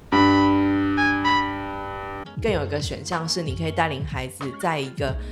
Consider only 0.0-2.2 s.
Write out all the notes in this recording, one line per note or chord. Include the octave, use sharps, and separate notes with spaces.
G2 B5
G#5
B5